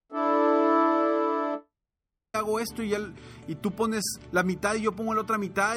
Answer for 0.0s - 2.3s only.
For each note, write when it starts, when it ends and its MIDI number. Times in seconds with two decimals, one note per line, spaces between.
0.12 1.54 62
0.12 1.54 64
0.12 1.54 69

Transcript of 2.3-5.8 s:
hago esto y, y tú pones la mitad y yo pongo la otra mitad